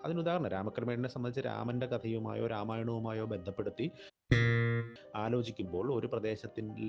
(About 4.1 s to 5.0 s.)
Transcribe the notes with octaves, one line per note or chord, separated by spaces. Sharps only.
A#2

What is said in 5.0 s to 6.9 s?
ആലോചിക്കുമ്പോൾ ഒരു പ്രദേശത്തിൽ